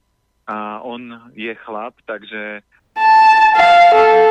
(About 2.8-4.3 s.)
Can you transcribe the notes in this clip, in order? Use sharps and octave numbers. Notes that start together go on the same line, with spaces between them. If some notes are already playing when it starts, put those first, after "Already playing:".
A5
F5
A4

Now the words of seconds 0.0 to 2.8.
A on je chlap, takže